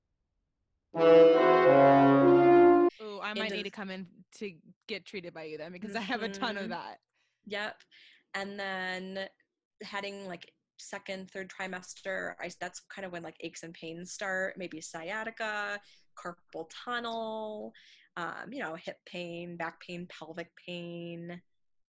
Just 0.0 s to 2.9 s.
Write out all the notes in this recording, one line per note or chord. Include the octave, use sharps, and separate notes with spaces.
G#2 E3
C4 E4 F#4 G#4 C5
C#3
D4 F4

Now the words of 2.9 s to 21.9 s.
Oh, I might Into need to come in to get treated by you then because I have a ton of Mhm. that. Yep. And then heading like second, third trimester, I that's kind of when like aches and pains start, maybe sciatica, carpal tunnel, um, you know, hip pain, back pain, pelvic pain,